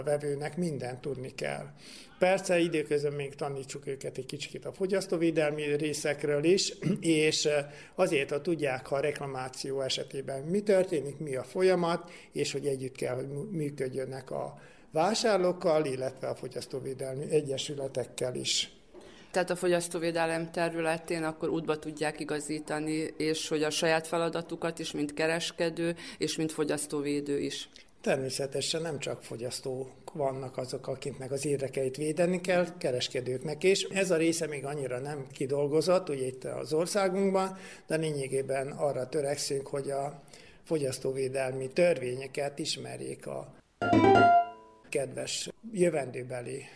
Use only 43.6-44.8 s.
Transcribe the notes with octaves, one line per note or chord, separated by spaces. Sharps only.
F5
E4
G4
F5